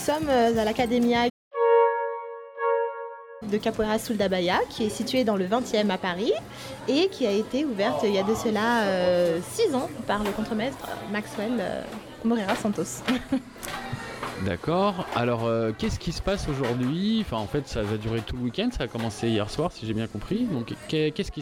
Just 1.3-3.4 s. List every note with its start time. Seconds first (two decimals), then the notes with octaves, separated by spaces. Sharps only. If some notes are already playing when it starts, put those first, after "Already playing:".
1.55 A#4 C#5
2.58 A#4 C#5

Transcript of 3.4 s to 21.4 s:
de Capoeira Soldabaya, qui est située dans le 20e à Paris et qui a été ouverte il y a de cela 6 ans par le contremaître Maxwell euh, Moreira Santos. D'accord. Alors, euh, qu'est-ce qui se passe aujourd'hui? Enfin, en fait, ça va durer tout le week-end. Ça a commencé hier soir, si j'ai bien compris. Donc, qu'est-ce qui